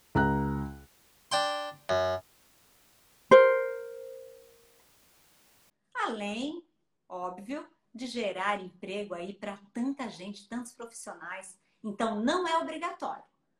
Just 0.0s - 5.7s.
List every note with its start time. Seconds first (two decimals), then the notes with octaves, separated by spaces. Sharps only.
0.15 C#2 A#5 F#6
1.32 D4 G5 C6
1.89 F#2
3.31 A#4 C5